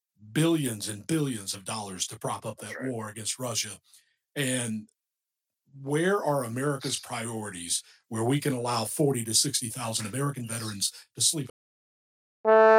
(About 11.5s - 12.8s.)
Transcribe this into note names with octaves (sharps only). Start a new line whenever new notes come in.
A3